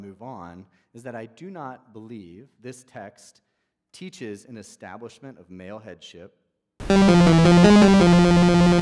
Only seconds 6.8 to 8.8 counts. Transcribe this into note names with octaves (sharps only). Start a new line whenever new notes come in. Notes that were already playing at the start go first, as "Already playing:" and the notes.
G3
F3
E3
F3
G#3
G3
F3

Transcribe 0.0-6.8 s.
move on is that I do not believe this text teaches an establishment of male headship